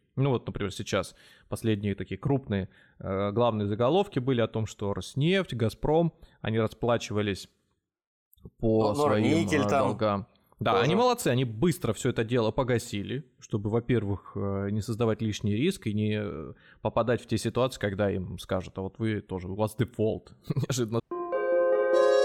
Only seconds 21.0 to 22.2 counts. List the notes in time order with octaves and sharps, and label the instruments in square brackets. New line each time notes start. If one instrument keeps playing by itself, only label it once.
[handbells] F4
G#4 C5
F4
G#4 C5
[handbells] F4 [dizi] C#5